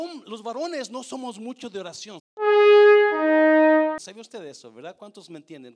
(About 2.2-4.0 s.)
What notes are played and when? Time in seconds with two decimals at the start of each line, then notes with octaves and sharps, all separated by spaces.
2.40 G#4
3.13 D#4